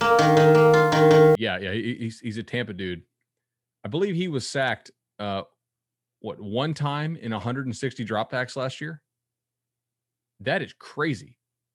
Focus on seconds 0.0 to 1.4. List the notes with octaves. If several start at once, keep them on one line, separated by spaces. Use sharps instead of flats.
A#3
D#3
D#3
A#3
F4
D#3
D#3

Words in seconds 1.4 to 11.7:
Yeah, yeah. He, he's he's a Tampa dude. I believe he was sacked uh, what one time in 160 dropbacks last year. That is crazy.